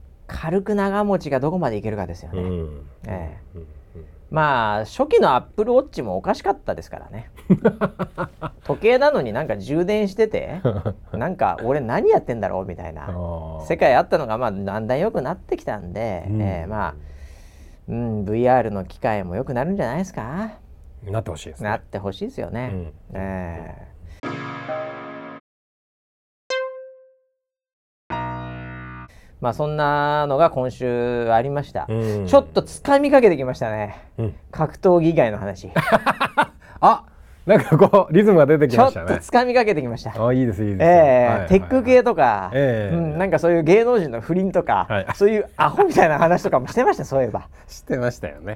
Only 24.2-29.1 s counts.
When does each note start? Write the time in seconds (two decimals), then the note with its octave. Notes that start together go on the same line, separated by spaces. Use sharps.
24.23 A1 A#2 C#3
24.68 C#4 D#5 E6
26.50 C5
28.10 B1 A#5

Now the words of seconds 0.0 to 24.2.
軽く長持ちがどこまでいけるかですよね。ええまあ初期のアップルウォッチもおかしかったですからね。時計なのになんか充電しててなんか俺何やってんだろうみたいな世界あったのがまあだんだん良くなってきたんで、うん、えー、まあ、うん、VR の機会も良くなるんじゃないですか？なってほしいですね。なってほしいですよね、うん、えー